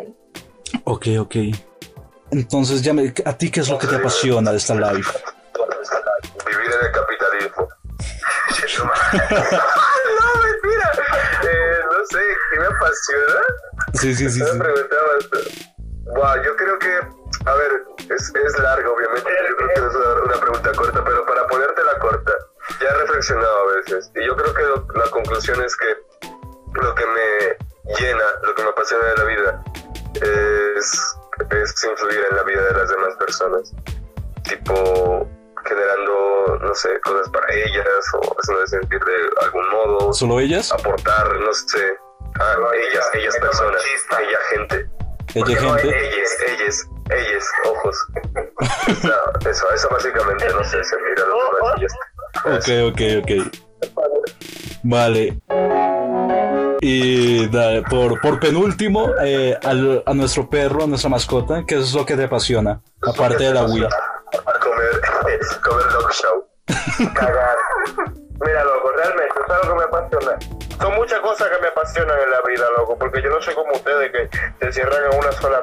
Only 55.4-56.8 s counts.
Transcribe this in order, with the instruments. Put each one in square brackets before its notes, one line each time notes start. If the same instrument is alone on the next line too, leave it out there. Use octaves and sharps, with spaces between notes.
[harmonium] F#3 [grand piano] G#4 C#5
[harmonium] C#4 F#4 [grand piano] E5 G#5
[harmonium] B2
F#3 B3
[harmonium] G#3 [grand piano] C#5 F#5
[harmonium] C#4 G#4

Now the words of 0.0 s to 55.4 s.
ahí. ok, ok. Entonces, ya me- ¿a ti qué es lo que te apasiona de esta live? Vivir en el capitalismo. no, mentira. Eh, no sé, ¿qué me apasiona? Sí, sí, sí. Me sí. preguntabas. Wow, yo creo que, a ver, es, es largo, obviamente. Yo creo que es una, una pregunta corta, pero para ponértela corta, ya he reflexionado a veces. Y yo creo que lo- la conclusión es que lo que me llena, lo que me apasiona de la vida, es, es influir en la vida de las demás personas. Tipo, generando, no sé, cosas para ellas o haciéndoles sentir de algún modo ¿Solo ellas? aportar, no sé, a ellas, ellas personas, ella gente, ¿Ella no, gente? ellas, ellas, ellas, ojos. Eso, eso básicamente, no sé, sentir a los demás. Ok, ok, ok. Vale,